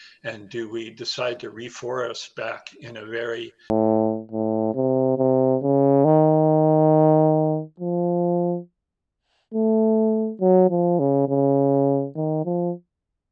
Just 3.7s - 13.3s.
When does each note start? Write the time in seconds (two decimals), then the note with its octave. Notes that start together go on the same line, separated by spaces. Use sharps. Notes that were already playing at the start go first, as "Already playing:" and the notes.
Already playing: A2
4.32 A2
4.75 C3
5.18 C3
5.62 C#3
6.05 D#3
7.80 F3
9.54 A3
10.41 F#3
10.70 F3
10.99 C#3
11.29 C#3
12.16 D#3
12.45 F3